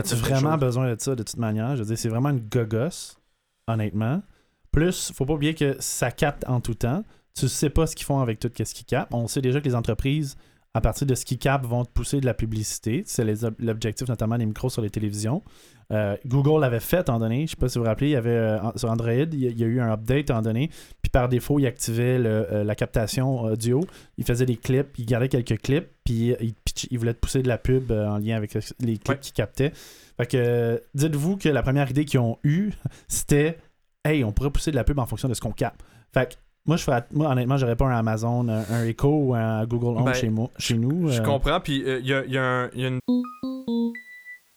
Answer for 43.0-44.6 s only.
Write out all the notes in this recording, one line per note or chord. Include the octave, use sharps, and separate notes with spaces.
B3
D#6
C4
A#3
B6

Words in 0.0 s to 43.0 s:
As-tu vraiment chose? besoin de ça de toute manière? Je veux dire, c'est vraiment une gogosse, honnêtement. Plus, faut pas oublier que ça capte en tout temps. Tu sais pas ce qu'ils font avec tout ce qu'ils captent. On sait déjà que les entreprises, à partir de ce qu'ils captent, vont te pousser de la publicité. C'est l'objectif notamment des micros sur les télévisions. Euh, Google l'avait fait en donné. Je sais pas si vous vous rappelez, il y avait euh, sur Android, il y, a, il y a eu un update en donné. Puis par défaut, il activait le, euh, la captation audio. Il faisait des clips, il gardait quelques clips, puis il, il voulait te pousser de la pub en lien avec les clips Ouais. qu'il captait. Fait que dites-vous que la première idée qu'ils ont eue, c'était Hey, on pourrait pousser de la pub en fonction de ce qu'on capte. Fait que moi, je ferais, moi honnêtement, j'aurais pas un Amazon, un, un Echo ou un Google Home Ben, chez, moi, chez nous. Je euh, comprends, puis euh, il y, a, il y a il y a une